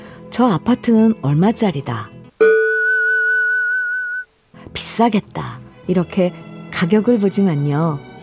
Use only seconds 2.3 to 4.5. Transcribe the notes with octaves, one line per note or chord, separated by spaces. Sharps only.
A4 F#6